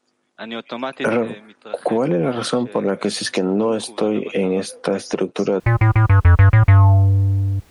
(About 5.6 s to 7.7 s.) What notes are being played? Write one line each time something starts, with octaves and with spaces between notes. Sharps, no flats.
A#2
A2
A2
G2
F2
G2
A2
G2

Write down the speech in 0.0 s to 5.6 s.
¿Cuál es la razón por la que si es que no estoy en esta estructura